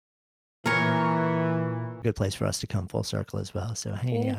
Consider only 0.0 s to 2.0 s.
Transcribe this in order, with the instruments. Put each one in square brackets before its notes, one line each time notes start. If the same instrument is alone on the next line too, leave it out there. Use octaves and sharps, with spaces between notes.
[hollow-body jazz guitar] A#2 [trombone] E3 [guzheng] A#4 C#5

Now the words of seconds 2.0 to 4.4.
good place for us to come full circle as well. So hanging mm-hmm.